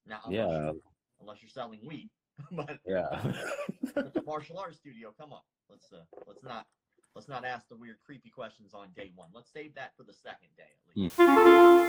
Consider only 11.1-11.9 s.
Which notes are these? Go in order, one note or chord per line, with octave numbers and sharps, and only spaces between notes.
F4
C#4
A4
F4